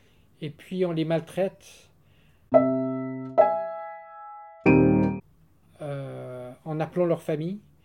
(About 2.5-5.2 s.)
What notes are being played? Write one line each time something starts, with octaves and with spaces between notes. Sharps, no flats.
C3 E5
E5 G#5
D#1 D#3 G3 C4 D7 D#7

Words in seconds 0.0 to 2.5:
Et puis on les maltraite